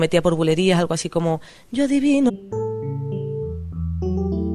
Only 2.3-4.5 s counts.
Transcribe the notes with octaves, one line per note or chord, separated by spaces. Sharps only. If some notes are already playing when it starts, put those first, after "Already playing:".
Already playing: G3
A2 A4
C#3
G3
E2
E2
F#3 F#4
G4
A3 E4